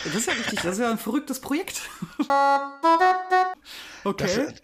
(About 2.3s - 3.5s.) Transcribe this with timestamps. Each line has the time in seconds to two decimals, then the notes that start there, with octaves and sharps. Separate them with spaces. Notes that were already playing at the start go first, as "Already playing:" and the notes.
Already playing: C#4
2.84 E4
3.00 F#4
3.31 F#4